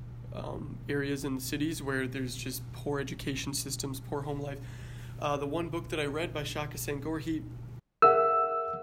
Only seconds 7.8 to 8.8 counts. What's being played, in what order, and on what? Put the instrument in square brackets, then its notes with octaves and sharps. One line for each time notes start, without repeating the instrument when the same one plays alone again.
[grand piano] G#4 E5 F#5 [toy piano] A#4 [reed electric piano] E6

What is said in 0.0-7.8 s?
um, areas in the cities where there's just poor education systems, poor home life. Uh, the one book that I read by Shaka Senghor, he